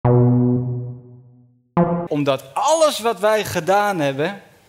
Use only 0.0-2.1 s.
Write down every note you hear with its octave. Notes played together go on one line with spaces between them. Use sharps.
B2
F3